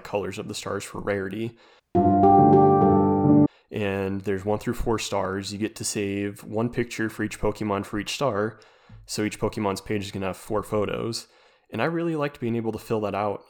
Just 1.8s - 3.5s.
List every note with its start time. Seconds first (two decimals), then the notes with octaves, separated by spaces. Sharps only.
1.95 G2 F4
2.23 G4
2.38 D3 A3 D4
2.53 G4
2.81 G2 A4
3.24 D3 A3 D4